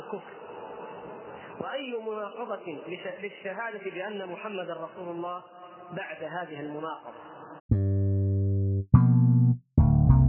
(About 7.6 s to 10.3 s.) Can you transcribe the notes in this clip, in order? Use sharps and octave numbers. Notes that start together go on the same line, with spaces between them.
G2
B2 F3 A3 A#3
D1 D2
F#1 C2 C3 A#3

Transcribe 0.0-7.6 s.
الكفر؟ وأي مناقضة للشهادة بأن محمدا رسول الله بعد هذه المناقضة؟